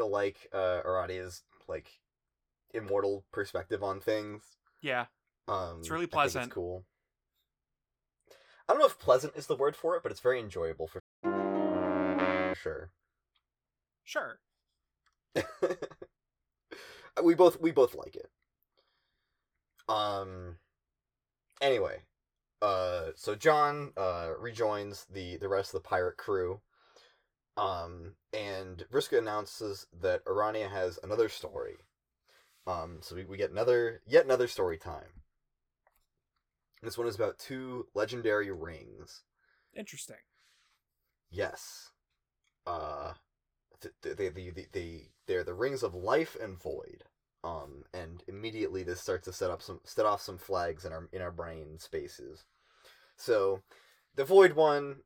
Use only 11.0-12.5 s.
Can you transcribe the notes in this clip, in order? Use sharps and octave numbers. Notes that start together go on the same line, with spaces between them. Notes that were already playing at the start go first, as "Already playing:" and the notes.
G2 F4
D#4
F#2
D4
F#2 C#4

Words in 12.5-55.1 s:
sure. Sure. we both we both like it. Um. Anyway, uh, so John uh rejoins the the rest of the pirate crew. Um, and Vriska announces that Aranea has another story. Um, so we, we get another yet another story time. This one is about two legendary rings. Interesting. Yes. Uh, th- th- they, they, they, they, they're the rings of life and void. Um, and immediately this starts to set up some, set off some flags in our, in our brain spaces. So, the void one,